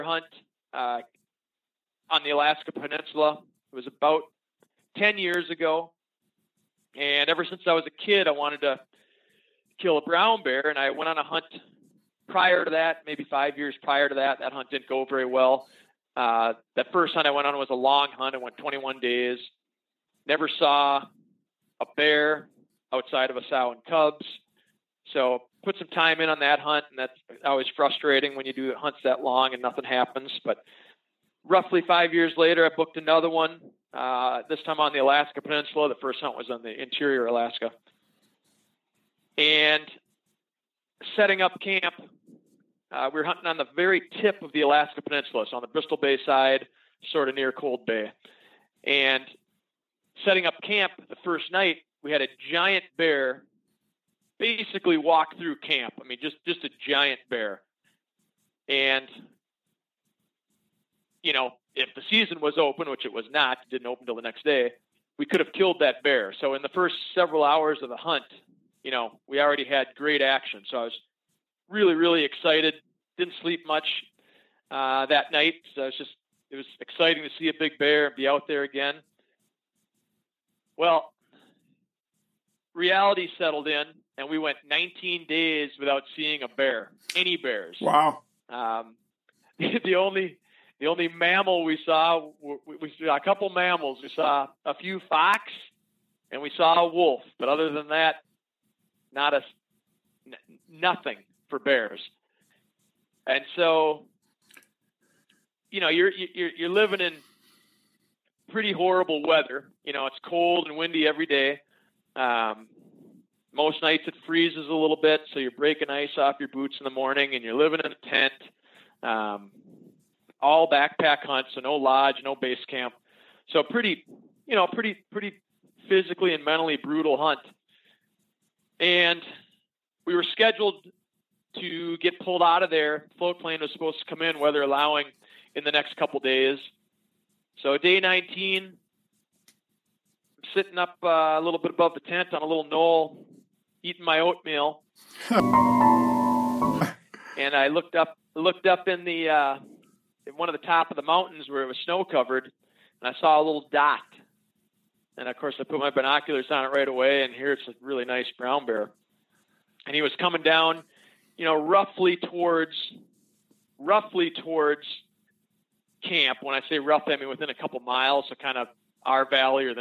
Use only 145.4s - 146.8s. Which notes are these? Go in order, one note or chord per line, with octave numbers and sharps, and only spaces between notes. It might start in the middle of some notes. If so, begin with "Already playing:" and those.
Already playing: B2 G3 D4 B5 C#6
A#5 C6
A5 B5
D#3 G#3 C4 B5 C#6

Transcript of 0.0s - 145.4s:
hunt uh, on the Alaska Peninsula. It was about 10 years ago. And ever since I was a kid, I wanted to kill a brown bear. And I went on a hunt prior to that, maybe five years prior to that. That hunt didn't go very well. Uh, that first hunt I went on was a long hunt. I went 21 days. Never saw a bear outside of a sow and cubs. So put some time in on that hunt, and that's always frustrating when you do hunts that long and nothing happens. But roughly five years later, I booked another one. Uh, this time on the Alaska Peninsula. The first hunt was on the interior Alaska, and setting up camp. Uh, we were hunting on the very tip of the Alaska Peninsula, so on the Bristol Bay side, sort of near Cold Bay. And setting up camp the first night, we had a giant bear basically walk through camp. I mean, just just a giant bear. And you know, if the season was open, which it was not, it didn't open till the next day, we could have killed that bear. So in the first several hours of the hunt, you know, we already had great action. So I was really, really excited. Didn't sleep much uh, that night. So it was just it was exciting to see a big bear and be out there again. Well, reality settled in, and we went 19 days without seeing a bear, any bears. Wow. Um, the only the only mammal we saw, we, we saw a couple mammals. We saw a few fox, and we saw a wolf. But other than that, not a n- nothing for bears. And so, you know, you're you're you're living in pretty horrible weather. You know, it's cold and windy every day. Um, most nights it freezes a little bit, so you're breaking ice off your boots in the morning, and you're living in a tent. Um, all backpack hunts, so no lodge, no base camp. So pretty, you know, pretty pretty physically and mentally brutal hunt. And we were scheduled to get pulled out of there. Float plane was supposed to come in, weather allowing, in the next couple days. So day 19, I'm sitting up uh, a little bit above the tent on a little knoll, eating my oatmeal,